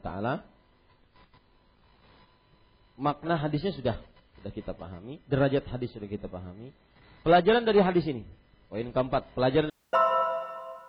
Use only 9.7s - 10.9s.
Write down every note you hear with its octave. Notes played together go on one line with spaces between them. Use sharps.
C5 E5 B5 C6 E6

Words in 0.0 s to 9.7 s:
taala, makna hadisnya sudah sudah kita pahami, derajat hadis sudah kita pahami. Pelajaran dari hadis ini Poin keempat, pelajaran